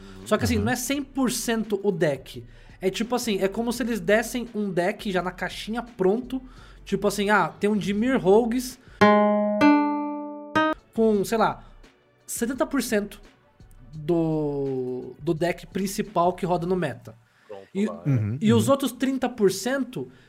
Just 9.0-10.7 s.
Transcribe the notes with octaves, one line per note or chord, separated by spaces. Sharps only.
G#3
D4
D#4